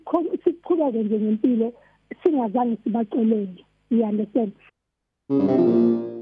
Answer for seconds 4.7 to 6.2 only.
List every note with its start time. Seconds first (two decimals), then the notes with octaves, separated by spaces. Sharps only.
5.30 C#3
5.39 G2
5.48 C3
5.57 F3
5.66 A#2